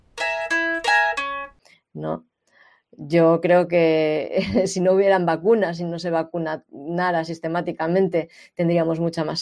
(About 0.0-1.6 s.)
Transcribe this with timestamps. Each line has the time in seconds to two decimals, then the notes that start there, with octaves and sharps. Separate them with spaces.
0.18 A#4 E5 G#5
0.51 E4
0.84 A#4 E5 G#5
1.17 C#4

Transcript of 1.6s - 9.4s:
¿no? Yo creo que si no hubieran vacunas, si no se vacunara sistemáticamente, tendríamos mucha más